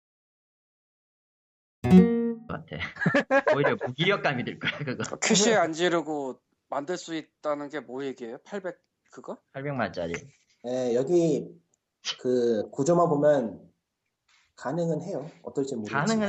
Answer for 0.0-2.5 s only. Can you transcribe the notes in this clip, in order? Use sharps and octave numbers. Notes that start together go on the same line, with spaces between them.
B2
F#3
A#3